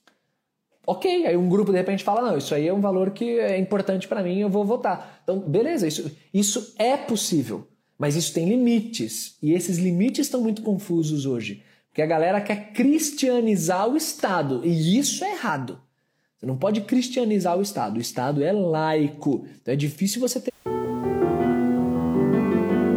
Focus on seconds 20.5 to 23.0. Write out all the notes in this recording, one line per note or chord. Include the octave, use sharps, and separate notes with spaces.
B2 A4
B2 A4
E2 G4
E2 F4
B2 B3
B2
E2
E2
D3 G3
G2 A3
F3 A3
G2 B3